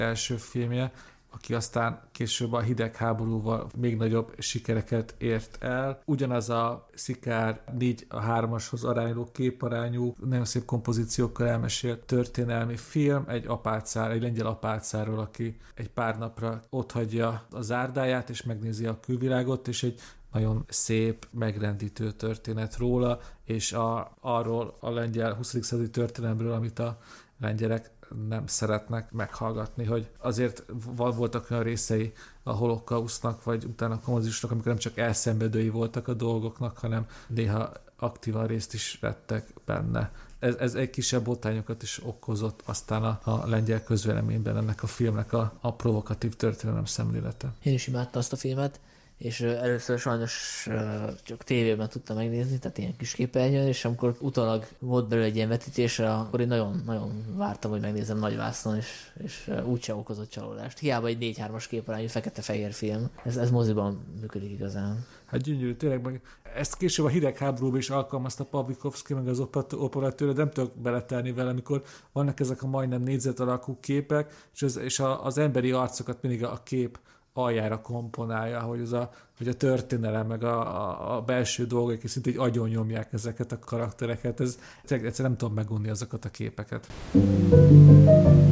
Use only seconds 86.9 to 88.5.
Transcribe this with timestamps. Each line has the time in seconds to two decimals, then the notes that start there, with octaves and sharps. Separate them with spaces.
87.14 G2 C5
87.34 F3
87.51 G1 B4
87.70 D3
87.88 G2 C5
88.07 F3 D#5
88.25 G1 D5